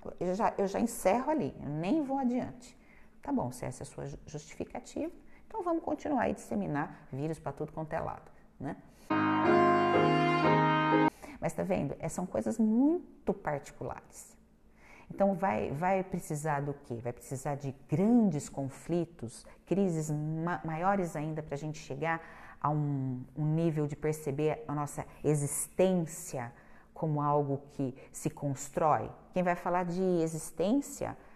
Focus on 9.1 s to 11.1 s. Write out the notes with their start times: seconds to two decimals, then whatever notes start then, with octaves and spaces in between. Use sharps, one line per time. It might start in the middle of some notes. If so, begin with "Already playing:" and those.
Already playing: G#1 G#2 G#3 D#4
9.43 G#1 G#2 G#3 F4
9.93 D#2 D#3 C4 G#4
10.43 D#2 D#3 C4 D#4 G#4
10.91 D#3 C4 G#4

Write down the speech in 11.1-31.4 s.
Mas tá vendo? É, são coisas muito particulares. Então vai, vai precisar do quê? Vai precisar de grandes conflitos, crises ma maiores ainda para a gente chegar a um, um nível de perceber a nossa existência como algo que se constrói. Quem vai falar de existência